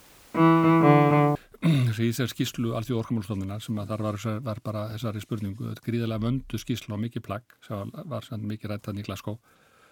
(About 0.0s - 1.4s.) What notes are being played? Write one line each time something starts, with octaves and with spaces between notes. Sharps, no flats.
E3
D3